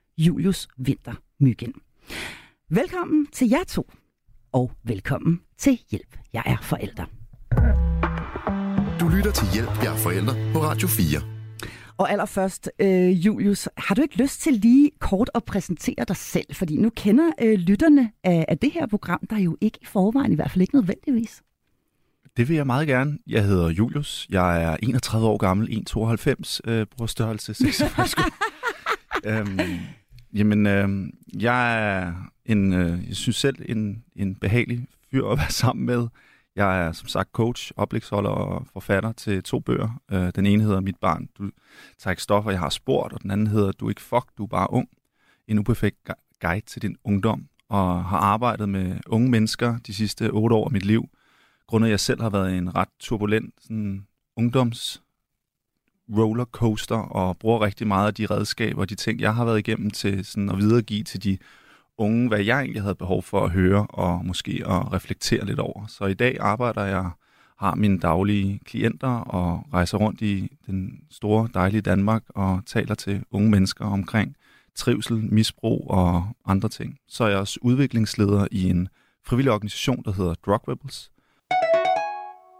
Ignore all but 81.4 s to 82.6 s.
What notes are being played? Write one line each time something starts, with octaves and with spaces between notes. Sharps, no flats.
F#5
E5
F#4
F#5
G#5